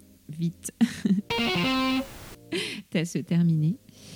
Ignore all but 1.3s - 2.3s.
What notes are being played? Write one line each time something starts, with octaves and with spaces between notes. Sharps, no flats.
A#4
A#3
F#4
F3
C4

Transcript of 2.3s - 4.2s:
se terminer.